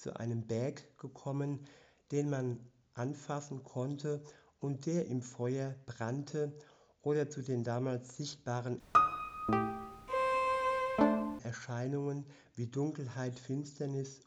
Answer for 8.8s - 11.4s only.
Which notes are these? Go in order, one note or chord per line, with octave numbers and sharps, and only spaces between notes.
D#6
A2 G4
C5
A3 D4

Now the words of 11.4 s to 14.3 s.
Erscheinungen wie Dunkelheit, Finsternis